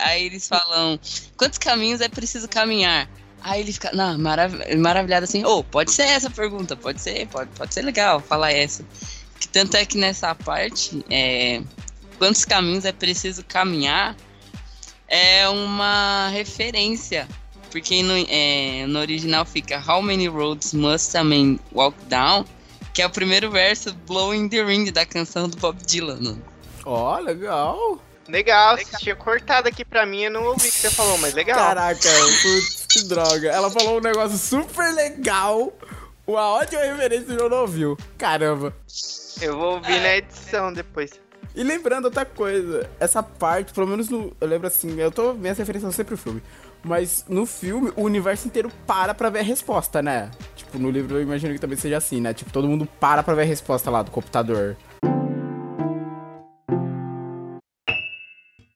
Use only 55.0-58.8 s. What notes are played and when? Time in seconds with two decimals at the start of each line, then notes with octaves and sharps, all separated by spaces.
55.03 D3 F3 B3 C4
55.79 D#3 E4
56.68 C3 F3
57.88 E7 F7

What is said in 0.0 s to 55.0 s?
Aí eles falam, quantos caminhos é preciso caminhar? Aí ele fica, não, marav maravilhado assim, ô, oh, pode ser essa pergunta, pode ser, pode, pode ser legal falar essa. Que tanto é que nessa parte, é, quantos caminhos é preciso caminhar, é uma referência porque no, é, no original fica How many roads must a man walk down? Que é o primeiro verso Blowing the Wind da canção do Bob Dylan. Ó, oh, legal. Legal, você tinha cortado aqui pra mim, eu não ouvi o que você falou, mas legal. Caraca, putz, que droga. Ela falou um negócio super legal, uma ótima referência e eu não ouviu. Caramba. Eu vou ouvir na edição depois. E lembrando outra coisa, essa parte, pelo menos no. Eu lembro assim, eu tô. Minhas referências são sempre o filme. Mas no filme, o universo inteiro para pra ver a resposta, né? Tipo, no livro eu imagino que também seja assim, né? Tipo, todo mundo para pra ver a resposta lá do computador.